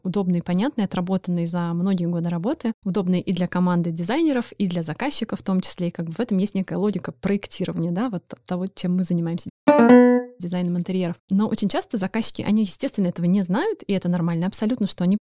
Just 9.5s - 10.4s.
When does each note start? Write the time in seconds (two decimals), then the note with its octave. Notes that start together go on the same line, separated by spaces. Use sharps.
9.68 D4
9.79 A#3
9.89 B3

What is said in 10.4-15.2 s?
дизайном интерьеров. Но очень часто заказчики, они, естественно, этого не знают, и это нормально абсолютно, что они